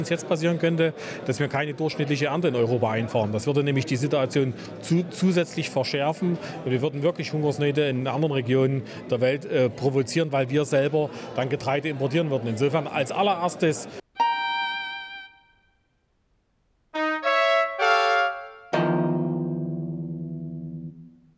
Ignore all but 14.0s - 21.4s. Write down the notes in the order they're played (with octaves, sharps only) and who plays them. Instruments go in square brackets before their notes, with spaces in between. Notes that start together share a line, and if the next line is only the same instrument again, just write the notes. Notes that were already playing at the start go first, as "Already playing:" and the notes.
[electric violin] G5 [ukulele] A#5
[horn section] D#4
C#5 E5
G4 A4 C#5 F5
[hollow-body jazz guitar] E2 D#3 F3 A#4 D#5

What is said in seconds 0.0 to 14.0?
uns jetzt passieren könnte, dass wir keine durchschnittliche Ernte in Europa einfahren. Das würde nämlich die Situation zu, zusätzlich verschärfen und wir würden wirklich Hungersnöte in anderen Regionen der Welt äh, provozieren, weil wir selber dann Getreide importieren würden. Insofern als allererstes